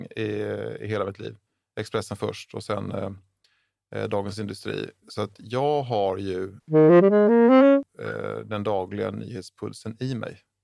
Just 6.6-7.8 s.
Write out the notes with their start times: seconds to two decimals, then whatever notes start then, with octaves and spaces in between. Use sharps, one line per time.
6.70 D#3
6.89 F3
7.01 G3
7.10 G#3
7.28 A#3
7.49 C4
7.62 C#4